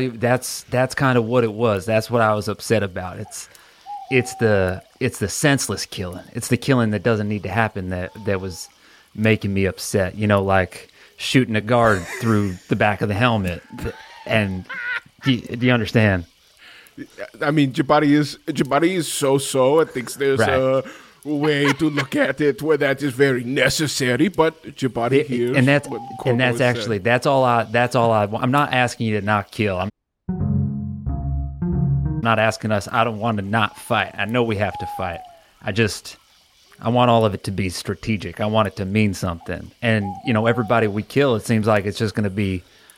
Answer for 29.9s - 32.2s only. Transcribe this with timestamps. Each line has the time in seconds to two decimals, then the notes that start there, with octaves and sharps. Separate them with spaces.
30.29 F#3
30.40 F#2 C#3 G#3
31.06 C#2 C#3
31.62 F3
31.72 C#2 C#3 F#3
32.05 D#3